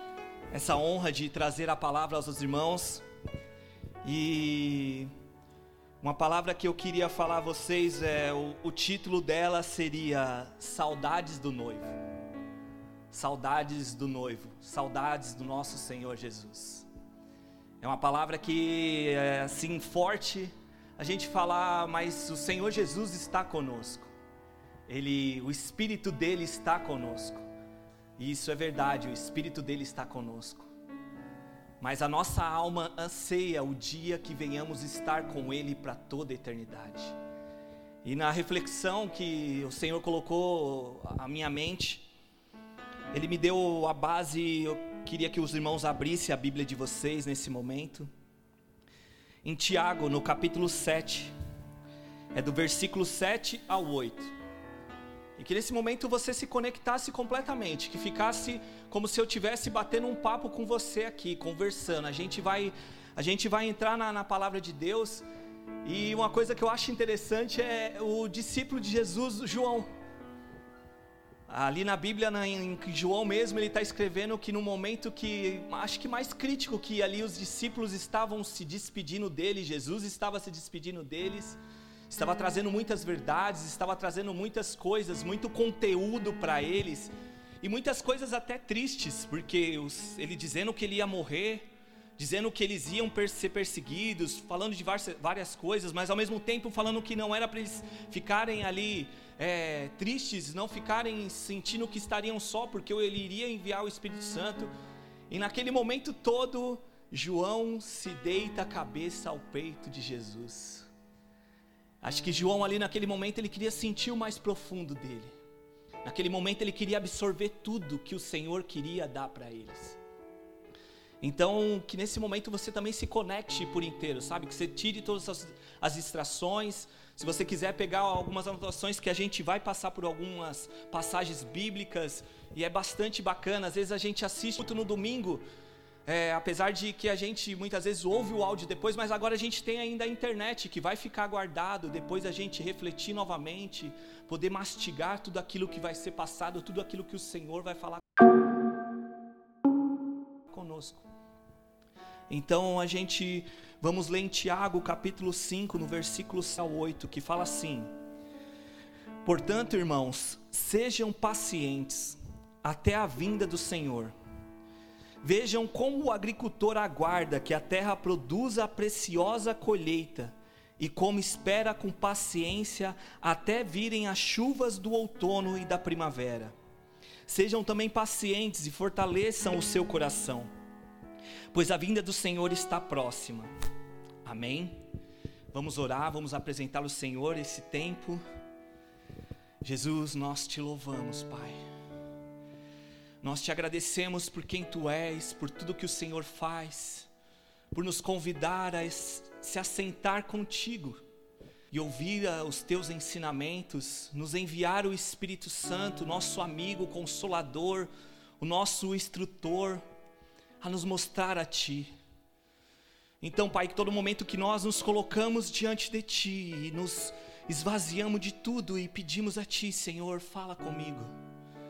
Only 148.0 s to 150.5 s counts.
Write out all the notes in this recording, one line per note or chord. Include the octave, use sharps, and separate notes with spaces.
A#3 F#4 F5 D6 G6
C#4